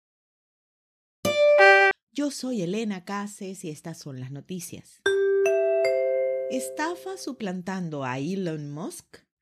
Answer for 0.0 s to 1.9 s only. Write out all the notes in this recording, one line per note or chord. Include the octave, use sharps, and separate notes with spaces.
D5
G4